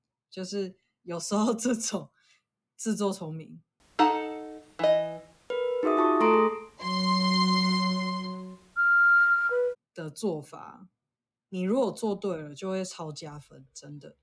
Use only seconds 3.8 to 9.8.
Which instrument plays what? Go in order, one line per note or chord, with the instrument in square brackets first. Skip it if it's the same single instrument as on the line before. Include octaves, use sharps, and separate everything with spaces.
[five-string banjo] D#4 A4 F#5 A5
E3 D#5
[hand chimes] A#4 B4
D#4 F#4 G#4 E5 D#6
F4 A5 C#6
A3 A4 A#5 C6 D#6 D7
G#4
[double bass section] F#3 [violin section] C6
[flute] F6
B4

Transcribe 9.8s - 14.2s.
的做法，你如果做对了，就会超加分，真的。